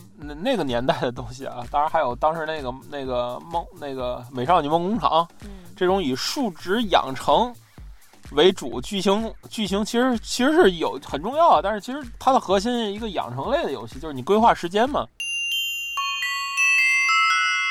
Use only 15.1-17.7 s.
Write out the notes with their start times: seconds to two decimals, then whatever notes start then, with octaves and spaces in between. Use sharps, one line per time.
15.20 F7
15.52 G7
15.97 C#6
16.22 B6
16.57 E7
16.78 C7
17.09 E6
17.30 F#6